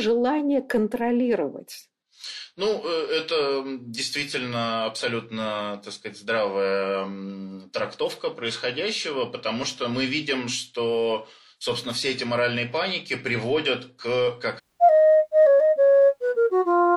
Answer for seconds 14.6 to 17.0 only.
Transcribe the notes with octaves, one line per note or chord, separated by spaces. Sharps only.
F5
D#5
D#5
C#5
D#5
C#5
B4
A#4
F#4
F4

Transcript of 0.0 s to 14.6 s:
желание контролировать ну, э, это действительно абсолютно, так сказать, здравая трактовка происходящего, потому что мы видим, что собственно, все эти моральные паники приводят к как